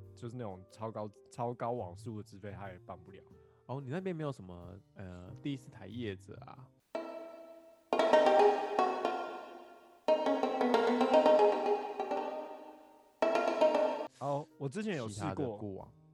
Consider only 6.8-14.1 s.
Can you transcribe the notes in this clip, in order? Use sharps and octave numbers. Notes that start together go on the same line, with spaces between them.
E4
F4
E4
D#4
G4
G#4
F#4
F4
D#4
C#4
C4
B3
A#3
B3
C4
D#4
D#4
G#4
G4
G#4
G4
D4
D#4
E4
F4
E4
D#4
D4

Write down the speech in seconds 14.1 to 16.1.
哦，我之前有试过过网，